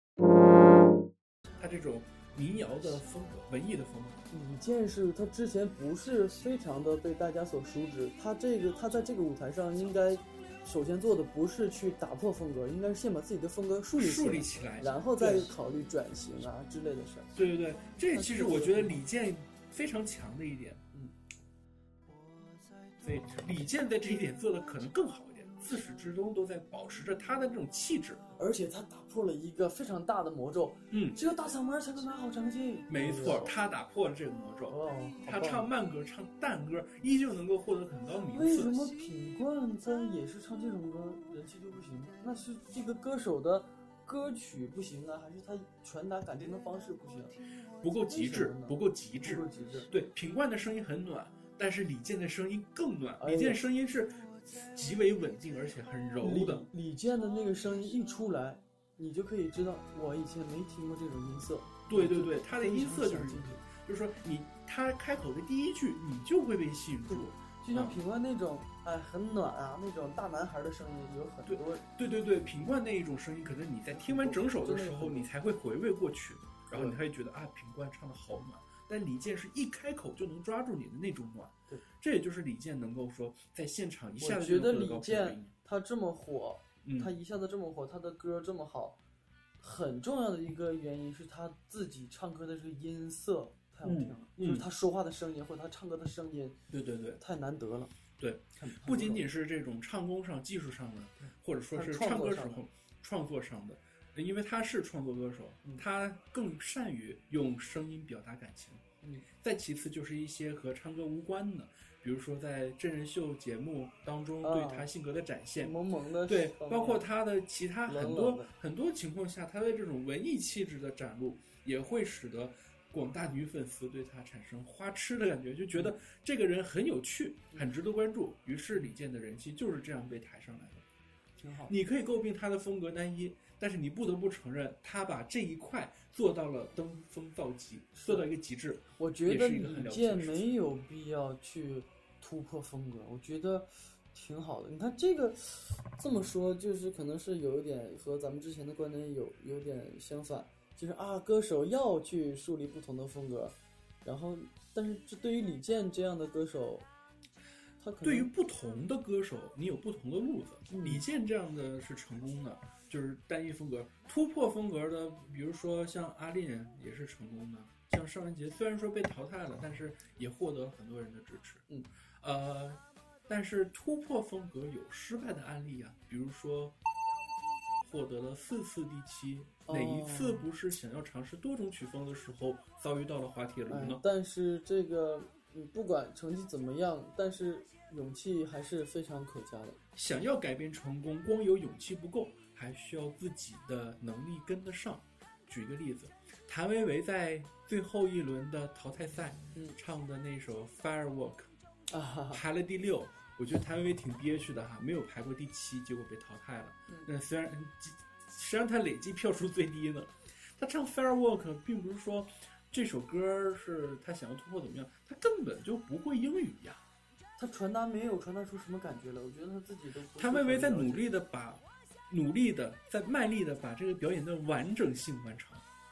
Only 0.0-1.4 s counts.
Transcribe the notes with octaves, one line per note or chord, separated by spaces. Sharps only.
G2 F3 G#3 C#4 D4 A#4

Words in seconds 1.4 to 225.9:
他这种。民谣的风格，文艺的风格。李健是他之前不是非常的被大家所熟知，他这个他在这个舞台上应该首先做的不是去打破风格，应该是先把自己的风格树立树立起来，然后再考虑转型啊之类的事儿。对对对，这其实我觉得李健非常强的一点，嗯，所以李健在这一点做的可能更好。自始至终都在保持着他的这种气质，而且他打破了一个非常大的魔咒。嗯，只有大嗓门才能拿好成绩。没错，他打破了这个魔咒。哦，他唱慢歌、唱淡歌，依旧能够获得很高名次。为什么品冠他也是唱这种歌，人气就不行？那是这个歌手的歌曲不行啊，还是他传达感情的方式不行？不够极致，不够极致，不够极致。对，品冠的声音很暖，但是李健的声音更暖。李健声音是。极为稳定而且很柔的李健的那个声音一出来，你就可以知道我以前没听过这种音色。对对对，他的音色就是，就是说你他开口的第一句，你就会被吸引住。就像品冠那种，哎，很暖啊，那种大男孩的声音有很多。对对对，品冠那一种声音，可能你在听完整首的时候，你才会回味过去，然后你才会觉得啊，品冠唱的好暖。但李健是一开口就能抓住你的那种暖，对，这也就是李健能够说在现场一下子觉得李健他这么火，他一下子这么火，他的歌这么好，很重要的一个原因是他自己唱歌的这个音色太好听了，就是他说话的声音或者他唱歌的声音，对对对，太难得了。对，不仅仅是这种唱功上、技术上的，或者说是唱歌时候创作上的。因为他是创作歌手，他更善于用声音表达感情。嗯，再其次就是一些和唱歌无关的，比如说在真人秀节目当中对他性格的展现，萌萌的，对，包括他的其他很多很多情况下，他的这种文艺气质的展露，也会使得。广大女粉丝对他产生花痴的感觉，就觉得这个人很有趣，很值得关注。于是李健的人气就是这样被抬上来的。挺好。你可以诟病他的风格单一，但是你不得不承认，他把这一块做到了登峰造极，做到一个极致。我觉得李健没有必要去突破风格，我觉得挺好的。你看这个这么说，就是可能是有一点和咱们之前的观点有有点相反，就是啊，歌手要去树立不同的风格，然后但是这对于李健这样的歌手，他对于不同的歌手，你有不同的路子。嗯李健这样的是成功的，就是单一风格。突破风格的，比如说像阿令也是成功的，像尚雯婕虽然说被淘汰了，但是也获得了很多人的支持。嗯，呃，但是突破风格有失败的案例啊，比如说。获得了四次第七，哦哪一次不是想要尝试多种曲风的时候遭遇到了滑铁卢呢？哎但是这个嗯，不管成绩怎么样，但是勇气还是非常可嘉的。想要改变成功，光有勇气不够，还需要自己的能力跟得上。举个例子，谭维维在最后一轮的淘汰赛，嗯唱的那首《Firework》啊排了第六，我觉得谭维维挺憋屈的哈，没有排过第七，结果被淘汰了。嗯那虽然谁让他累计票数最低呢？他唱《Firework》并不是说 这首歌是他想要突破怎么样，他根本就不会英语呀。他传达没有传达出什么感觉来，我觉得他自己都不是谭维维在努力的把，努力的在卖力的把这个表演的完整性完成。